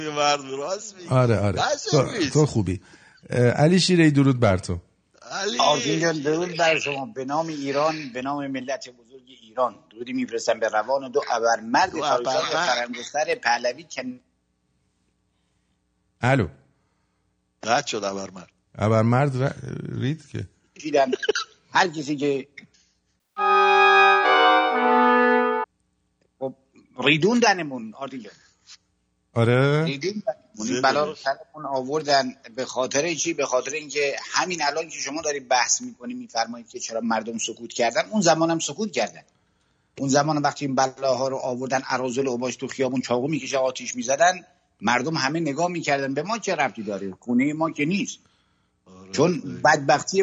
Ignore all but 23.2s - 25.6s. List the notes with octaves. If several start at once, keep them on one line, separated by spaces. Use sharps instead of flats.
G3 G4 G5 G#5 D#6
D#4 A#4 C5 F#5 D6
B3 A4